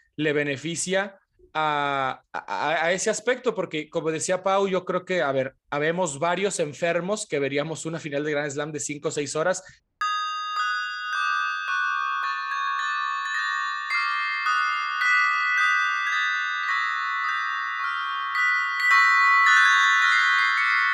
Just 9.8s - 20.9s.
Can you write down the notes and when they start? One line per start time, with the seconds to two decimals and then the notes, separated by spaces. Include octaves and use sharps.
10.01 D#6 G6 G#6
10.56 D#6 F#6
11.13 D6 G6
11.68 C#6 F#6
12.23 C#6 F#6 A6
12.51 G#6
12.67 G#6
12.79 D6 F#6 A6
13.25 A6
13.34 D#6 G6 A#6
13.90 D6 F6 C7
14.46 D#6 F#6
15.01 D6 F#6 B6
15.58 D#6 G6
16.07 G#6
16.12 D#6 G6 A6
16.63 B6
16.69 C#6 E6 G6 A#6
17.24 D#6 G6
17.80 C#6 F6
18.35 D#6 F#6 B6
18.80 B6
18.90 C#6 E6 G6 A#6
19.46 D#6 F#6 A6
19.57 G6
19.65 G#6
19.83 A6
20.01 C#6 F6 A#6
20.12 C7
20.20 B6
20.38 C7
20.57 D6 G6 C#7
20.70 C7